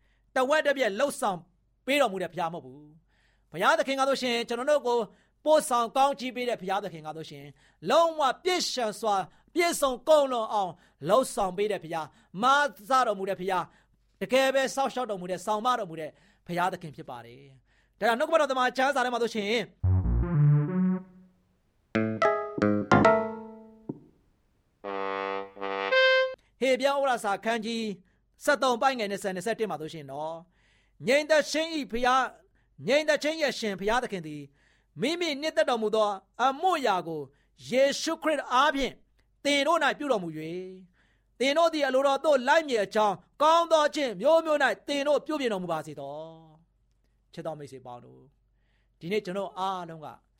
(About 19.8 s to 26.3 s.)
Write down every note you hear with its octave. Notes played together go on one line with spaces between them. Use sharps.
F#2
A#1
F3
D3
F#3
A2
G#4 D#5 E5
G#2
G#1 C#3 B3 F4 F5
A3 A#4 E5
G2
G2
C5